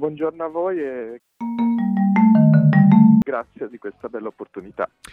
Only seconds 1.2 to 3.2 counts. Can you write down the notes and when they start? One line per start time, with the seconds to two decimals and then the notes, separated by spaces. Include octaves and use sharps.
1.41 A#3
1.59 A#3
1.79 G3
1.97 G3
2.16 A3
2.35 D#3
2.54 D3
2.73 G3
2.91 A3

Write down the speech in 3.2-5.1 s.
grazie di questa bella opportunità.